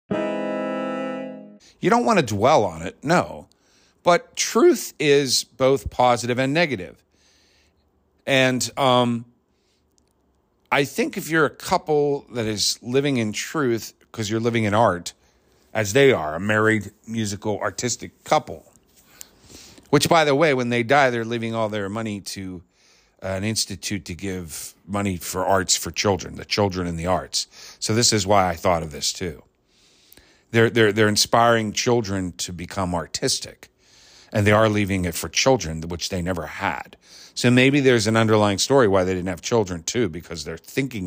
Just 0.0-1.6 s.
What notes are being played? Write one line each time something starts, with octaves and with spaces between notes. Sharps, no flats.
E3 G#3 C4 D#4 E4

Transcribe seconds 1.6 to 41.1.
You don't want to dwell on it, no. But truth is both positive and negative. And um, I think if you're a couple that is living in truth because you're living in art, as they are, a married musical artistic couple, which, by the way, when they die, they're leaving all their money to uh, an institute to give money for arts for children, the children in the arts. So this is why I thought of this too. They're, they're, they're inspiring children to become artistic and they are leaving it for children, which they never had. So maybe there's an underlying story why they didn't have children too, because they're thinking